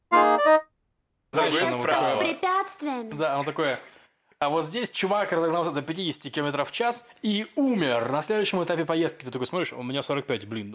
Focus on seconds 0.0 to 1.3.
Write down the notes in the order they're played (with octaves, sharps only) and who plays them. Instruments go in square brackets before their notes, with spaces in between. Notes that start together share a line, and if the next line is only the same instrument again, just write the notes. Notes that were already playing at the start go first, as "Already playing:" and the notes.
[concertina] A#3 D#4 F4 G#4 F5
D5
D#4 D#5